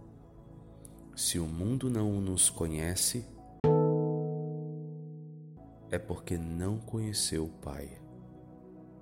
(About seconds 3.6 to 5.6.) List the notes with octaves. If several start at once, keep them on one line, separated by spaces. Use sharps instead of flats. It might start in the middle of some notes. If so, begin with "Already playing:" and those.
D#3 B3 A4